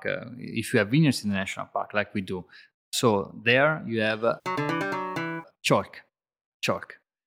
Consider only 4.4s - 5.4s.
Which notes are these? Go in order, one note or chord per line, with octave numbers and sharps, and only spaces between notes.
F#3
D3
E3
G3
F#3
E3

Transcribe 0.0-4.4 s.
Uh, if you have vineyards in the national park, like we do, so there you have